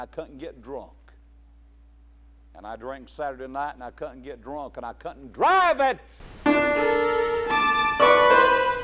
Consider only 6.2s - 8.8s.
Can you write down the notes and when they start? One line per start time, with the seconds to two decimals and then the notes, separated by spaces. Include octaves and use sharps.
6.46 D4
6.75 A4 A#4
7.47 A5 D6
8.00 B4 D5 C#6
8.30 C5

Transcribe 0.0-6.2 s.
I couldn't get drunk and I drank Saturday night and I couldn't get drunk and I couldn't drive it